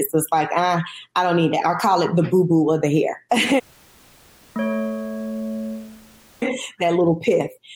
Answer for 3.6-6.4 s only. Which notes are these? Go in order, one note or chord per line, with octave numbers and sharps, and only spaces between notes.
A3 C#5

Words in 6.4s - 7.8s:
that little pith.